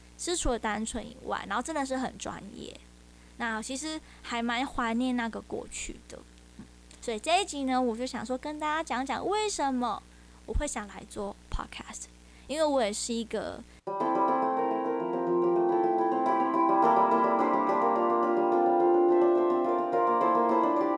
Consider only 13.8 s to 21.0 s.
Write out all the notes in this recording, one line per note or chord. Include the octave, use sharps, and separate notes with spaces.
G3
C4 E4 A4
G3
C4 E4 A4
A3
E4 A#4
A3
E4 A#4
F3
C4 G4
F3
C4 G4
A3
E4 A4
A3
E4 A4
C4
E4 G4
C4
E4 G4
G3
A#3 E4 A4
G3
A#3 E4 A4
G3
D4 G4 C5
G3
D4 G4 C5
A#3
D4 F4
A#3
D4 F4
G3
C4 F4 A4
G3
C4 F4 A4
D4
A4 C5 E5
D4
A4 C5 E5
C4
F4 A#4 D5
C4
F4 A#4 D5
A#3
E4 A4 C5
A#3
E4 A4 C5
D4
G4 D5